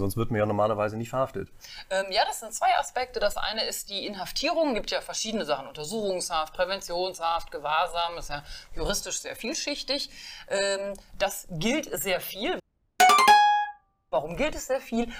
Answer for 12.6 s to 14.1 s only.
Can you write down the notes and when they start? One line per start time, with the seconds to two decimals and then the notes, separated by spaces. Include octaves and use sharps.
13.00 F#5
13.09 D6
13.18 C6
13.28 G#5